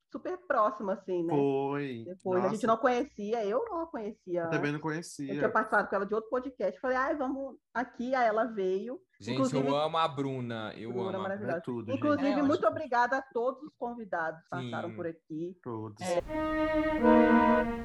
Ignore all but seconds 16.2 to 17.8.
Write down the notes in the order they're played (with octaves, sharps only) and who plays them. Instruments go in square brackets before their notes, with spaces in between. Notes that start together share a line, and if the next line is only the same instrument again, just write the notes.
[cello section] D#4
[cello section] A#3 [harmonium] D#4 B4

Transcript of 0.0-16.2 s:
super próxima, assim, né? Foi. Depois a Nossa, gente não conhecia, eu não a conhecia. eu também não Eu tinha conhecia. participado com ela de outro podcast. Falei, ai, vamos aqui. Aí ela veio. Gente, Inclusive- eu amo a Bruna. Eu Bruna amo. a Bruna. maravilhosa. É tudo. Inclusive, É, muito acho- obrigada a todos os convidados que passaram Sim. por aqui. Todos É.